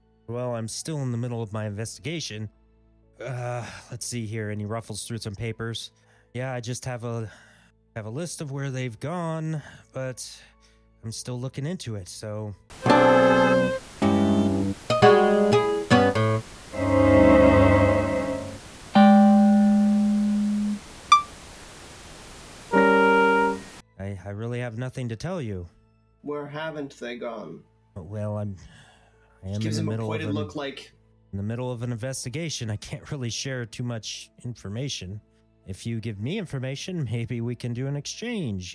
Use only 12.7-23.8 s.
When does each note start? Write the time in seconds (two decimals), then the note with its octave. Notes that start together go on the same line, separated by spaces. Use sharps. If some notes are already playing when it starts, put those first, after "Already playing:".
12.86 B1 C4 D4 G#4 A4 C5
14.02 E2 G2 G#3 C#4 E4 G4
14.90 D#5
15.02 G3 G#3 F#4
15.52 E4 G#4
15.90 G2 B3 C#4
16.15 A2
16.73 D2 G2 C#4 D#4 C5 E5
18.95 G#3 D5 G5
21.12 D6
22.73 G3 C#4 A#4 A#6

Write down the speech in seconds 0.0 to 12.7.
Well, I'm still in the middle of my investigation. Uh, let's see here. And he ruffles through some papers. Yeah, I just have a have a list of where they've gone, but I'm still looking into it. So